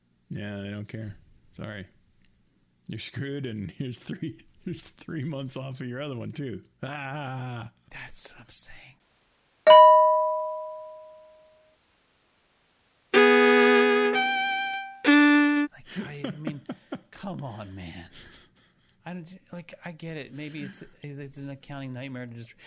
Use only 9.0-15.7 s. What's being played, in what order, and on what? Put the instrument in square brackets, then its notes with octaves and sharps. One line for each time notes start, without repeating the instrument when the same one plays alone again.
[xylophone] D#5 B5
[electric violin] B3 G#4
G5
D4